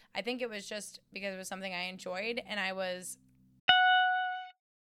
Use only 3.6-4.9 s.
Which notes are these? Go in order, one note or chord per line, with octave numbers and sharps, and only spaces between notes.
F#5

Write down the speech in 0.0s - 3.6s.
I think it was just because it was something I enjoyed and I was